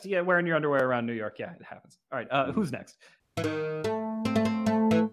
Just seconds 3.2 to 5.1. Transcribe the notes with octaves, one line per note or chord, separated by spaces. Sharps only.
E3
D#3
A3
C4
A3
C4
A3
E3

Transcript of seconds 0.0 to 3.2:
Yeah, wearing your underwear around New York. Yeah, it happens. All right. Uh, who's next?